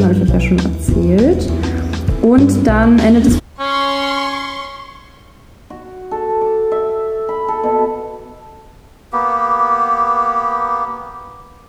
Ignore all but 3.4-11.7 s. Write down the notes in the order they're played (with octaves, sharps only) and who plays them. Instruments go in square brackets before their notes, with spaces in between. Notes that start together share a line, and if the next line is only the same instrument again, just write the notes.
[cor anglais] C#4 [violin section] C6 C#6
[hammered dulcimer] F#4
A4
D6
E5
B5
A4
B2
[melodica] A#3 B3 G4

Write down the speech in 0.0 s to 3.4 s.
habe ich euch ja schon erzählt. Und dann Ende des